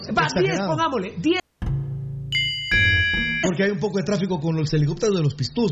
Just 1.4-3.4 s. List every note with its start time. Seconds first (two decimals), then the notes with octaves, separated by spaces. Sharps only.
1.62 A1 C#3
2.32 C7 F#7
2.71 G#1 F2 G#6 D7
3.13 E3 A#3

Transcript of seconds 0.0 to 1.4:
Va, 10, Exagerado. pongámosle, 10.